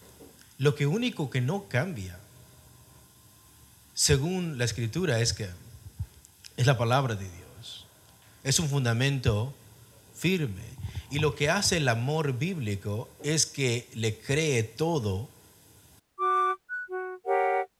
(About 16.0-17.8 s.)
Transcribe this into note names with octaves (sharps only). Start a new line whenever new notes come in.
F#4 D6
F#6
F#4
G4 A#4 C#5 F#5